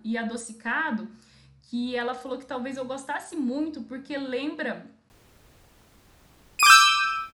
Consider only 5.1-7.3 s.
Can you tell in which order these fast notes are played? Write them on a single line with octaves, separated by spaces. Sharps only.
D#7 D6 G6 E6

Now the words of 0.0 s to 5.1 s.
e adocicado, que ela falou que talvez eu gostasse muito, porque lembra